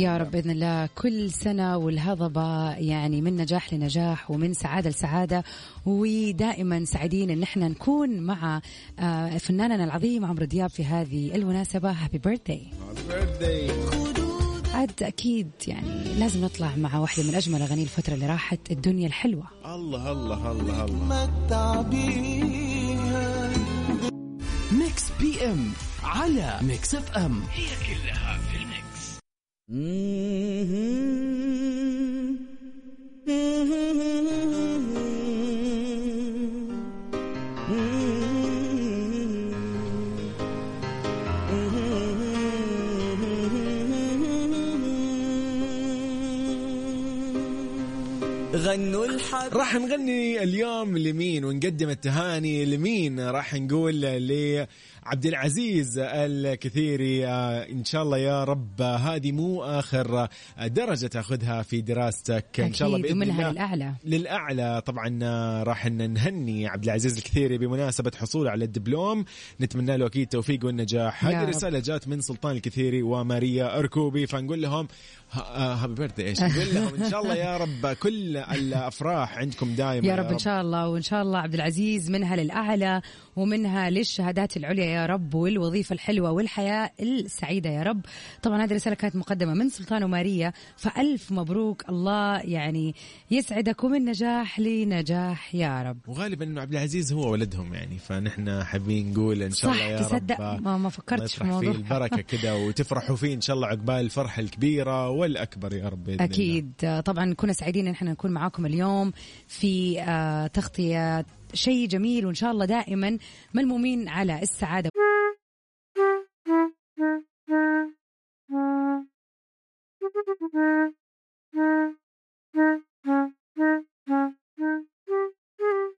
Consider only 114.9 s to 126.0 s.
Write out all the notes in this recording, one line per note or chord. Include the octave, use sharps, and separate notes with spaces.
G#4
G4
E4
D#4
D#4
C#4
G4
G#4
G4
E4
D#4
D#4
D#4
C#4
D#4
C#4
D#4
G4
G#4
G4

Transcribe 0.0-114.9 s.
يا. رب بإذن الله كل سنة والهضبة يعني من نجاح لنجاح ومن سعادة لسعادة. ودائما سعيدين إن إحنا نكون مع آه، فناننا العظيم عمرو دياب في هذه المناسبة. Happy birthday. عاد أكيد يعني لازم نطلع مع واحدة من أجمل أغاني الفترة اللي راحت الدنيا الحلوة. الله الله الله الله. Mix PM على Mix FM. هي كلها في ال mix غنوا الحب راح نغني اليوم لمين ونقدم التهاني لمين؟ راح نقول لعبد العزيز الكثيري آه، إن شاء الله يا رب هذه مو آخر درجة تأخذها في دراستك. إن شاء الله بإذن الله للأعلى. للأعلى. طبعا آه، راح نهني عبد العزيز الكثيري بمناسبة حصوله على الدبلوم. نتمنى له أكيد التوفيق والنجاح. هذه. الرسالة جات من سلطان الكثيري وماريا أركوبي. فنقول لهم هابي بيرثدي إيش نقول لهم إن شاء الله يا رب كل الأفراح عندكم دائما يا رب إن شاء الله وإن شاء الله عبد العزيز منها للأعلى ومنها للشهادات العليا يا رب والوظيفة الحلوة والحياة السعيدة يا رب. طبعا هذه الرسالة كانت مقدمة من سلطان وماريا فألف مبروك. الله يعني يسعدكم من نجاح لنجاح يا رب. وغالبا إنه عبد العزيز هو ولدهم يعني فنحن حابين نقول إن شاء الله يا تصدق؟ رب ما- ما فكرتش في نطرح فيه الموضوع. البركة كده وتفرحوا فيه إن شاء الله عقبال الفرحة الكبيرة والأكبر يا رب بإذن الله. أكيد. آه، طبعا كنا سعيدين إن إحنا نكون معاكم اليوم في آه، تغطية شيء جميل وإن شاء الله دائما ملمومين على السعادة